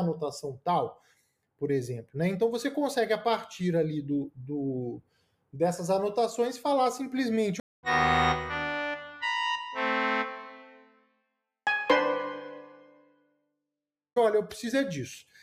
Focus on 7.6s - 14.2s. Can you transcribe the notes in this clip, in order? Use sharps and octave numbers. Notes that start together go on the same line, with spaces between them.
D#2 B3 F#4 A#6
D4
A#5 B5
A3 C4
G#5
D4 B4 C5 C6